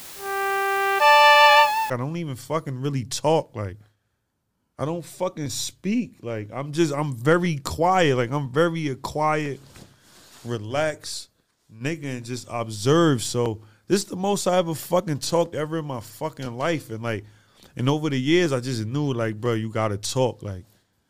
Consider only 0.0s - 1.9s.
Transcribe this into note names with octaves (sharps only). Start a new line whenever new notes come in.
G4
D5 A5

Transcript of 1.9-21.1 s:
I don't even fucking really talk. Like, I don't fucking speak. Like, I'm just, I'm very quiet. Like, I'm very a quiet, relaxed nigga and just observe. So, this is the most I ever fucking talked ever in my fucking life. And like, and over the years, I just knew, like, bro, you gotta talk. Like,